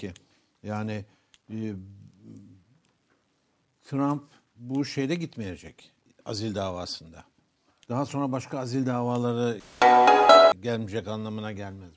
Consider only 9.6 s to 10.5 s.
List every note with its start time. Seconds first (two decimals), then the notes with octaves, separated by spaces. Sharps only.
9.82 B2
10.07 G#4
10.29 E5